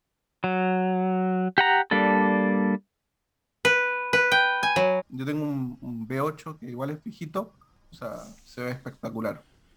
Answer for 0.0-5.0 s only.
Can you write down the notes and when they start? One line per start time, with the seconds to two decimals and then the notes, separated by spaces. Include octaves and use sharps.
0.44 F#3
1.58 G4 F#5 A#5
1.91 G3 A#3 D4 A4
3.65 B4
4.13 B4
4.32 G5
4.63 G#5
4.76 F#3